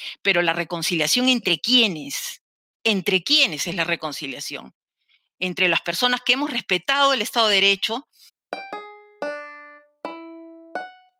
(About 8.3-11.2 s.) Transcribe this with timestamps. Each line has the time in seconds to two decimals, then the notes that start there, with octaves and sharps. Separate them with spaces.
8.53 G5
8.73 G#4
9.22 D4
10.05 E4
10.75 F#5